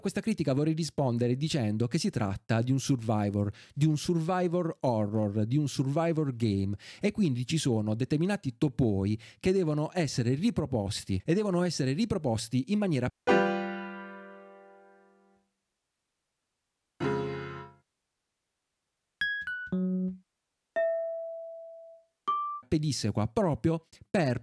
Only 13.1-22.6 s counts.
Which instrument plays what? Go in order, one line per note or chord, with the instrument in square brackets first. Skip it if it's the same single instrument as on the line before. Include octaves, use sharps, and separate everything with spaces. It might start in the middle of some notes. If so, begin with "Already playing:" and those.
[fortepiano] G3 F4 G4 B4
[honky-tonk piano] F2 C#3 G#3
[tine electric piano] G#6
F#6
F#3
[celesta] E5
D6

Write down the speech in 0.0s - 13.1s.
questa critica vorrei rispondere dicendo che si tratta di un survivor, di un survivor horror, di un survivor game e quindi ci sono determinati topoi che devono essere riproposti e devono essere riproposti in maniera